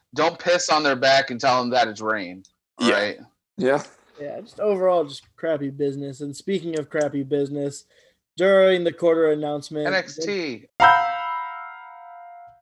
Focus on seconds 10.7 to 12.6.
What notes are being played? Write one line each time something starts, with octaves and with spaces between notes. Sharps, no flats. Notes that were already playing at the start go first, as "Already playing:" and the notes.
F5 F#5 A#5 B5 E6 G6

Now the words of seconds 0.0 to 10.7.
don't piss on their back and tell them that it's rain. Yeah. Right? Yeah. Yeah, just overall, just crappy business. And speaking of crappy business, during the quarter announcement, NXT.